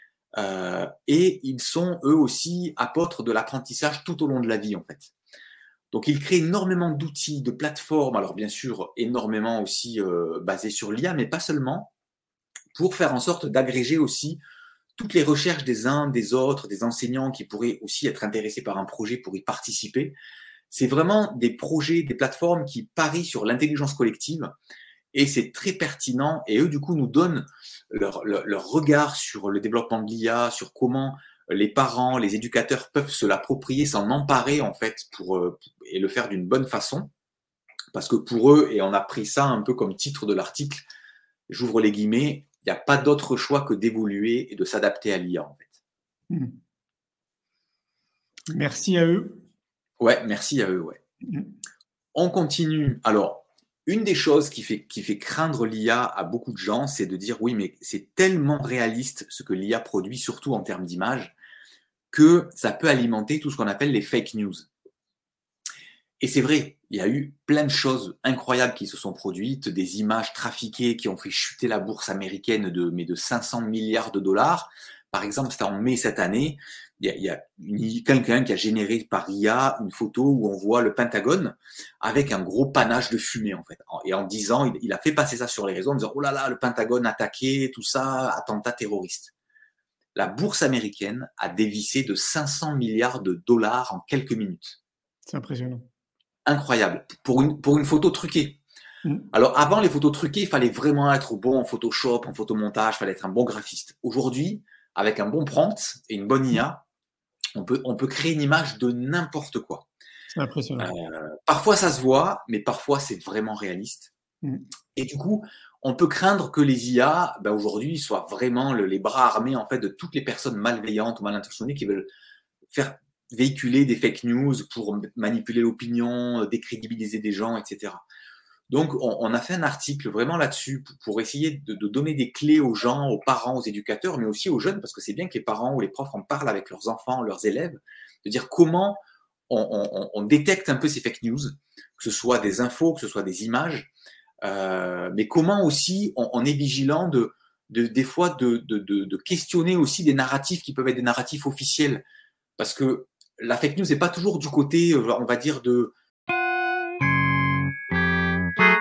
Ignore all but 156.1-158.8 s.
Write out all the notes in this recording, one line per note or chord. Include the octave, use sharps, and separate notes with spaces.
F4 F#5 D#7
F#2 C#3 C6 G#6 C#7 D7
F2 G4 G#6 B6
F#3 A3 G#4 A#5 C#6 F#6 C7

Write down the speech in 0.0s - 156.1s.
Euh, et ils sont eux aussi apôtres de l'apprentissage tout au long de la vie en fait. Donc ils créent énormément d'outils, de plateformes, alors bien sûr énormément aussi euh, basés sur l'IA, mais pas seulement, pour faire en sorte d'agréger aussi toutes les recherches des uns, des autres, des enseignants qui pourraient aussi être intéressés par un projet pour y participer. C'est vraiment des projets, des plateformes qui parient sur l'intelligence collective et c'est très pertinent et eux du coup nous donnent leur, regard sur le développement de l'IA, sur comment les parents, les éducateurs peuvent se l'approprier, s'en emparer en fait pour, euh, et le faire d'une bonne façon. Parce que pour eux, et on a pris ça un peu comme titre de l'article, j'ouvre les guillemets, il n'y a pas d'autre choix que d'évoluer et de s'adapter à l'IA en fait. Hmm. Merci à eux. Ouais, merci à eux, ouais. Hmm. On continue. Alors, une des choses qui fait, craindre l'IA à beaucoup de gens, c'est de dire oui, mais c'est tellement réaliste ce que l'IA produit, surtout en termes d'image, que ça peut alimenter tout ce qu'on appelle les fake news. Et c'est vrai, il y a eu plein de choses incroyables qui se sont produites, des images trafiquées qui ont fait chuter la bourse américaine de, mais de 500 milliards de dollars. Par exemple, c'était en mai cette année, il y a, quelqu'un qui a généré par IA une photo où on voit le Pentagone avec un gros panache de fumée en fait. Et en disant, il, il a fait passer ça sur les réseaux en disant oh là là, le Pentagone attaqué, tout ça, attentat terroriste. La bourse américaine a dévissé de 500 milliards de dollars en quelques minutes. C'est impressionnant. Incroyable pour une pour une photo truquée. Mm. Alors avant les photos truquées, il fallait vraiment être bon en Photoshop, en photomontage, il fallait être un bon graphiste. Aujourd'hui, avec un bon prompt et une bonne IA, on peut, on peut créer une image de n'importe quoi. C'est impressionnant. Euh, parfois, ça se voit, mais parfois, c'est vraiment réaliste. Mm. Et du coup, on peut craindre que les IA, ben aujourd'hui, soient vraiment les bras armés en fait de toutes les personnes malveillantes ou mal intentionnées qui veulent faire véhiculer des fake news pour manipuler l'opinion, décrédibiliser des gens, etc. Donc, on, a fait un article vraiment là-dessus pour, essayer de, donner des clés aux gens, aux parents, aux éducateurs, mais aussi aux jeunes, parce que c'est bien que les parents ou les profs en parlent avec leurs enfants, leurs élèves, de dire comment on, détecte un peu ces fake news, que ce soit des infos, que ce soit des images, euh, mais comment aussi on, est vigilant de, des fois de, questionner aussi des narratifs qui peuvent être des narratifs officiels, parce que la fake news n'est pas toujours du côté, on va dire, de,